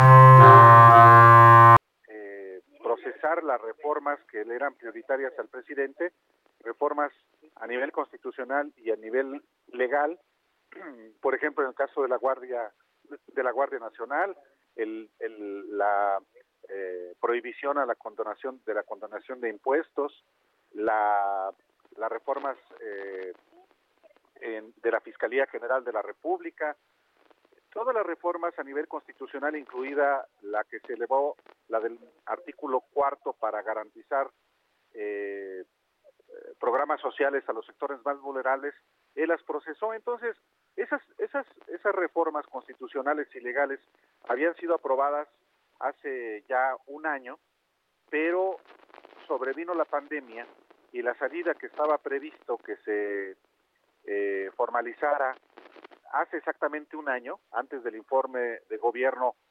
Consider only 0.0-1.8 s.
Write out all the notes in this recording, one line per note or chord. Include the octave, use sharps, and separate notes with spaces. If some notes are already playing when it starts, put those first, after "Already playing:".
Already playing: C3
A#2
A#2